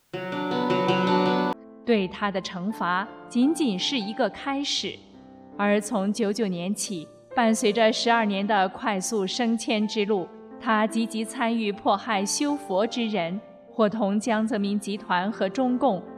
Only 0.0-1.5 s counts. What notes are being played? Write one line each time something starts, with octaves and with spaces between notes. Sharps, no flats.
F#3
D4
B3
F#3
F#3
D4
B3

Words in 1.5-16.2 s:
对他的惩罚仅仅是一个开始，而从九九年起，伴随着十二年的快速升迁之路，他积极参与迫害修佛之人，伙同江泽民集团和中共